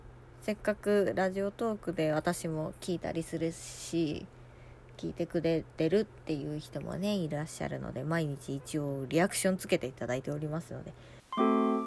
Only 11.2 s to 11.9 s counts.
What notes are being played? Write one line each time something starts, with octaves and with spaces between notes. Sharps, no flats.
C6
A3 C4 F#4 A4 D6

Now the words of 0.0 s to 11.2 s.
せっかくラジオトークで私も聞いたりするし、聞いてくれてるっていう人もね、いらっしゃるので、毎日一応リアクションつけていただいておりますので、